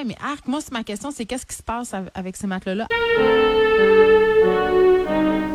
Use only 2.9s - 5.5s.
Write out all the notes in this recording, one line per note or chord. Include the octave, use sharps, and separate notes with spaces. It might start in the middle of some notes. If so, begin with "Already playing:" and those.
Already playing: A#4
D3 A3 C4 A4
G3 D4
F#3 A#3 D4 F#4
D3 G3 C4 D#4